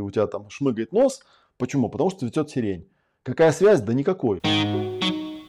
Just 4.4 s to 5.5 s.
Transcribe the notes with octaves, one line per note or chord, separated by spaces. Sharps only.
G#2 D#3
F#4
F#3 D#4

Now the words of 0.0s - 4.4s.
у тебя там шмыгает нос. Почему? Потому что цветет сирень. Какая связь? Да никакой.